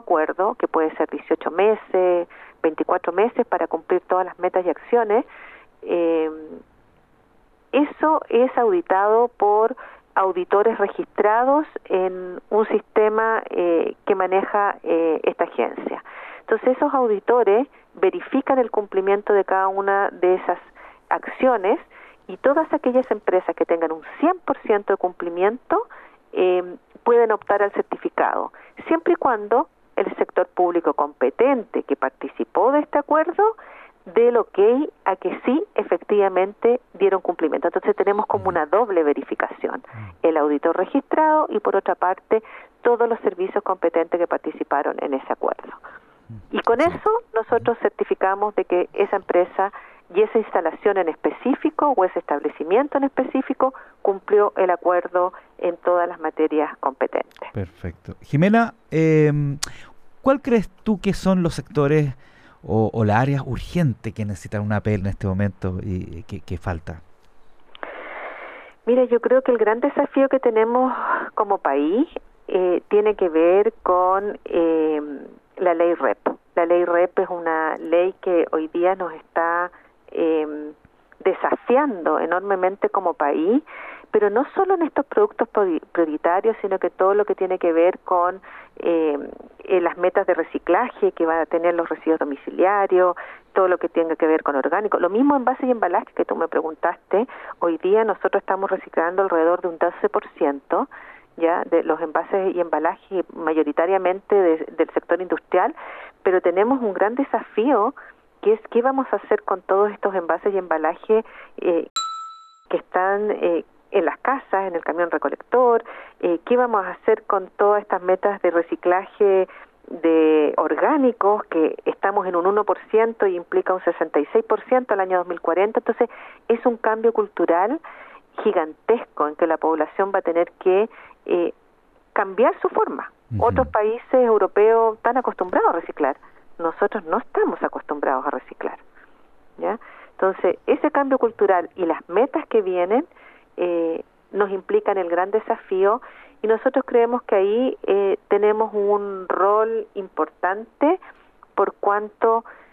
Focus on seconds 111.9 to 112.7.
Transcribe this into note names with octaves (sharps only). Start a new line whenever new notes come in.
E6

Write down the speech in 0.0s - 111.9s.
acuerdo, que puede ser 18 meses, 24 meses para cumplir todas las metas y acciones, eh, eso es auditado por auditores registrados en un sistema eh, que maneja eh, esta agencia. Entonces esos auditores verifican el cumplimiento de cada una de esas acciones y todas aquellas empresas que tengan un 100% de cumplimiento eh, pueden optar al certificado, siempre y cuando el sector público competente que participó de este acuerdo del ok a que sí efectivamente dieron cumplimiento. Entonces tenemos como una doble verificación, el auditor registrado y por otra parte todos los servicios competentes que participaron en ese acuerdo. Y con eso nosotros certificamos de que esa empresa y esa instalación en específico o ese establecimiento en específico cumplió el acuerdo en todas las materias competentes. Perfecto. Jimena, eh, ¿cuál crees tú que son los sectores o, o las áreas urgentes que necesitan una APL en este momento y que, que falta? Mira, yo creo que el gran desafío que tenemos como país eh, tiene que ver con eh, la ley REP. La ley REP es una ley que hoy día nos está eh, desafiando enormemente como país, pero no solo en estos productos prioritarios, sino que todo lo que tiene que ver con eh, las metas de reciclaje que van a tener los residuos domiciliarios, todo lo que tenga que ver con orgánico. Lo mismo envases y embalaje que tú me preguntaste, hoy día nosotros estamos reciclando alrededor de un 12%, ya de los envases y embalajes mayoritariamente de, del sector industrial, pero tenemos un gran desafío que es qué vamos a hacer con todos estos envases y embalajes eh,